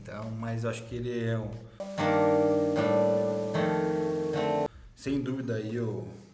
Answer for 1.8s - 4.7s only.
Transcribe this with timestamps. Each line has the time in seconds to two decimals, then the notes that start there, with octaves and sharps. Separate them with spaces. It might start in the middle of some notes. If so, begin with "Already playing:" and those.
Already playing: G3
1.98 G2 D#3 A#3 D4
2.76 A2 G3 D4
3.54 F2 D#3 A3
4.33 D3 A3 C4